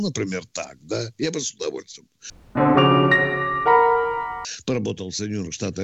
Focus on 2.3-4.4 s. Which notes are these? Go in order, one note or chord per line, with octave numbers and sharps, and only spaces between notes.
B2 D3 C4
C#3 F3 C#4 F#4 D6 F7
A#6
A#4 F#5 A#5 B5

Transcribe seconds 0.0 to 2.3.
например, так, да. Я бы с удовольствием